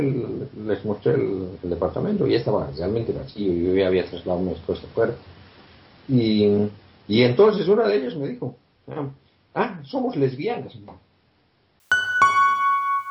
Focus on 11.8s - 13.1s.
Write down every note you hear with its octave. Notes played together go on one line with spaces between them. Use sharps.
F#6
C#6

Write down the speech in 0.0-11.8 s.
el, les mostré el, departamento y estaba realmente vacío, yo ya había trasladado unas cosas afuera. Y, y entonces una de ellas me dijo, ah, ah somos lesbianas.